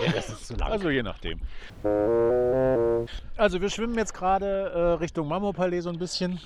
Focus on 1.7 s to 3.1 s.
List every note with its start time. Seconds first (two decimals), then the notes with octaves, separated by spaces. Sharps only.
1.84 G#2
2.07 A#2
2.30 B2
2.53 C3
2.76 A#2